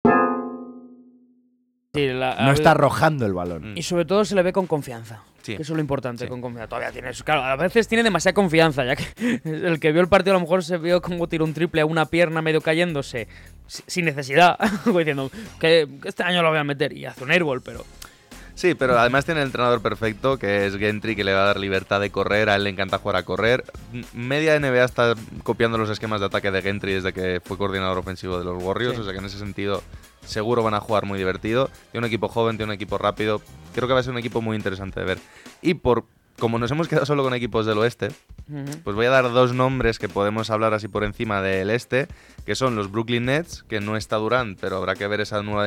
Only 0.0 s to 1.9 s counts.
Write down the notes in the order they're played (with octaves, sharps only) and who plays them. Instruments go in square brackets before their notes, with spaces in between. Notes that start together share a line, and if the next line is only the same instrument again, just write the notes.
[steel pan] B3 C4 F4 G#4 A4